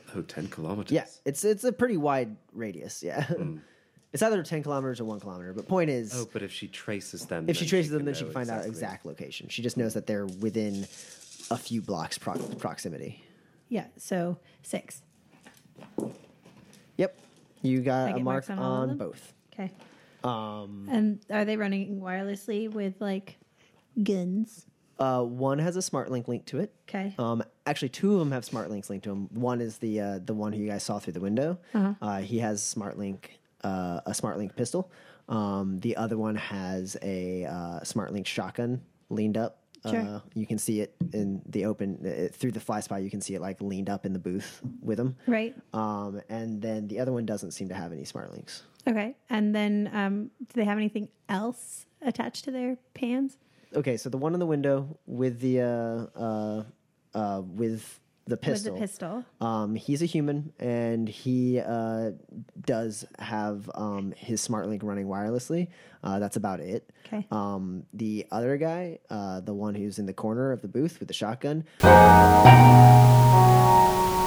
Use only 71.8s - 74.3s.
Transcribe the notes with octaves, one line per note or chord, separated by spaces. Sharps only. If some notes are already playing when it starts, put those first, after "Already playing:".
F2 D#3 G#3 A#3 B4 C5 F#5
B2 F#5 G5 A#5
F#3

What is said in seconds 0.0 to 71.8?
Oh, 10 kilometers. Yeah, it's it's a pretty wide radius. Yeah, it's either ten kilometers or one kilometer. But point is, Oh, but if she traces them, if she then traces them, then she know can find out exact location. She just knows that they're within a few blocks pro- proximity. Yeah, so six. Yep, you got a mark on on both. Okay. Um, and are they running wirelessly with like guns? Uh, one has a smart link linked to it. Okay. Um, actually, two of them have smart links linked to them. One is the uh, the one who you guys saw through the window. Uh-huh. Uh, he has smart link uh, a SmartLink pistol. Um, the other one has a uh, smart link shotgun leaned up. Sure. Uh, you can see it in the open uh, through the fly spy. You can see it like leaned up in the booth with them. Right. Um, and then the other one doesn't seem to have any smart links. Okay. And then um, do they have anything else attached to their pans? Okay, so the one in the window with the uh, uh, uh, with the pistol. With the pistol. Um, he's a human, and he uh, does have um, his smart link running wirelessly. Uh, that's about it. Okay. Um, the other guy, uh, the one who's in the corner of the booth with the shotgun,